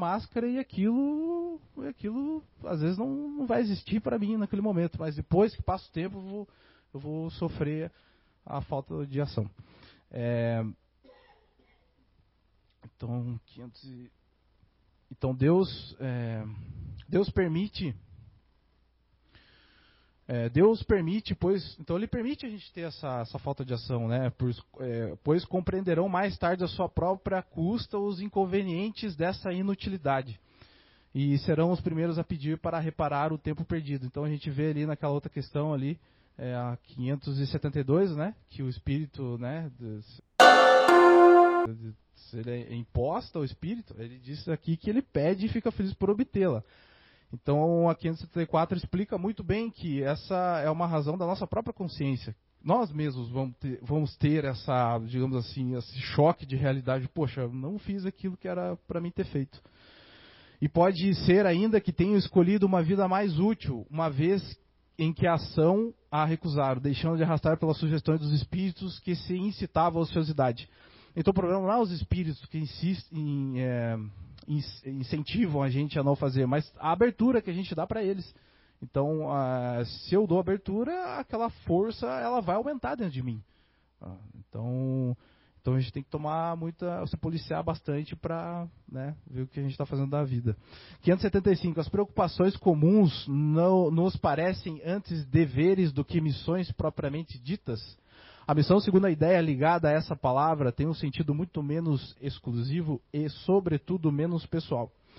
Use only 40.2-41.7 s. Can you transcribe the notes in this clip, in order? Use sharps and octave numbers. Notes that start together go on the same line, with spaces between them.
C4 A4 C#5 D5 F5 F#5
C3 F4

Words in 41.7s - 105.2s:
Se, ele é imposta ao espírito, ele diz aqui que ele pede e fica feliz por obtê-la. Então a 574 explica muito bem que essa é uma razão da nossa própria consciência. Nós mesmos vamos ter, vamos ter essa, digamos assim, esse choque de realidade. Poxa, não fiz aquilo que era para mim ter feito. E pode ser ainda que tenham escolhido uma vida mais útil, uma vez em que a ação a recusaram, deixando de arrastar pelas sugestões dos espíritos que se incitavam à ociosidade. Então o problema não é os espíritos que insistem, é, incentivam a gente a não fazer, mas a abertura que a gente dá para eles. Então, se eu dou abertura, aquela força ela vai aumentar dentro de mim. Ah, então, então a gente tem que tomar muita, se policiar bastante para né, ver o que a gente está fazendo da vida. 575. As preocupações comuns não nos parecem antes deveres do que missões propriamente ditas. A missão, segundo a ideia ligada a essa palavra, tem um sentido muito menos exclusivo e, sobretudo, menos pessoal.